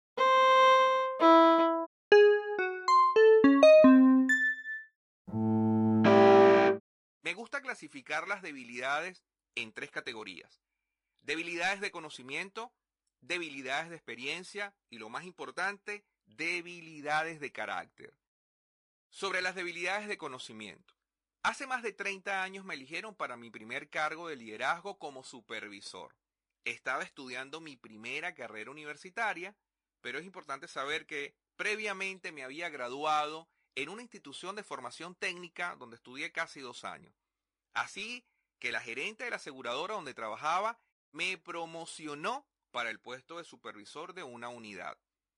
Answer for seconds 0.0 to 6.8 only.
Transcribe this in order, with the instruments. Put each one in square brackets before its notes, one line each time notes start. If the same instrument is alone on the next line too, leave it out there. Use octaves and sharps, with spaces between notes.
[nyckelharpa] C5
E4
[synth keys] G#4
F#4
C6
A4
C#4
D#5
C4
A6
[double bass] A2
[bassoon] G3 [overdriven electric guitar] E4 G4